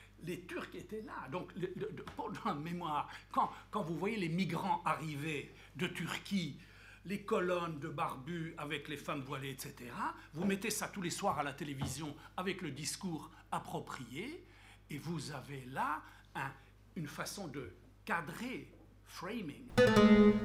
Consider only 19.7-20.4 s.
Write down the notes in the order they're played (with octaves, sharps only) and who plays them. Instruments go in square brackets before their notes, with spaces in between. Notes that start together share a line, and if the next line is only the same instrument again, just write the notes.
[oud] B3
A3
G#3